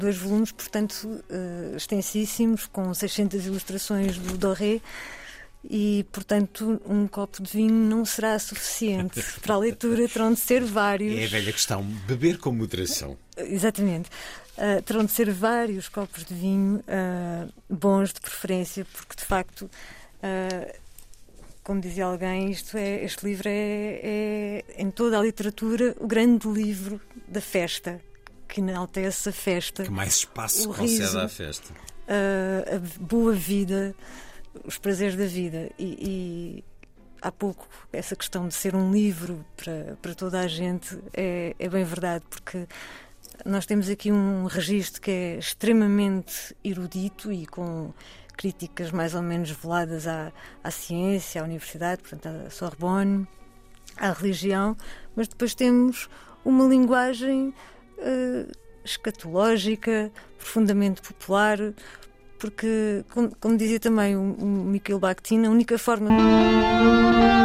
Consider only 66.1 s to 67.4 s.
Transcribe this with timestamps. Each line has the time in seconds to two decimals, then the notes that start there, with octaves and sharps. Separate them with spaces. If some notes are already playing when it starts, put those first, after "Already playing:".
Already playing: A3
66.19 E4
66.38 F4
66.80 A#3
67.12 F4
67.20 G4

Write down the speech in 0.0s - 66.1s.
dois volumes, portanto, uh, extensíssimos, com 600 ilustrações do Doré e, portanto, um copo de vinho não será suficiente. Para a leitura terão de ser vários. É a velha questão, beber com moderação. Exatamente. Uh, terão de ser vários copos de vinho, uh, bons de preferência, porque de facto, uh, como dizia alguém, isto é, este livro é, é, em toda a literatura, o grande livro da festa, que enaltece a festa. Que mais espaço concede riso, à festa. a boa vida os prazeres da vida. E, e, há pouco, essa questão de ser um livro para, para toda a gente é, é bem verdade, porque nós temos aqui um registro que é extremamente erudito e com críticas mais ou menos veladas à, à ciência, à universidade, portanto, à Sorbonne, à religião, mas depois temos uma linguagem uh, escatológica, profundamente popular, porque, como, como dizia também o, o Mikhail Bakhtin, a única forma